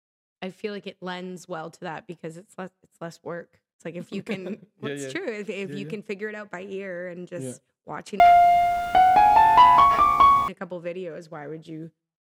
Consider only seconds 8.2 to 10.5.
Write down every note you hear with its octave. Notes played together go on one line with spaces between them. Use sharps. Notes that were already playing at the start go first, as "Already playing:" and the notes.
Already playing: F5
F#5
G#5
A5
B5
C#6
D6
C#6